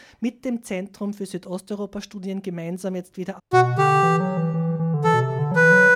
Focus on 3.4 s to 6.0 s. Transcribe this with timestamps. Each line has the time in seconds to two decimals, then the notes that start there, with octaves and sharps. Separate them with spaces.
3.53 B2 F#4
3.77 D3 G4
4.03 E3
4.20 F#3
4.37 E3
4.54 E3
4.79 E3
4.94 D3
5.04 E3 A4
5.14 B2
5.22 C3
5.39 D3
5.51 F#3
5.55 E3 B4
5.72 F#3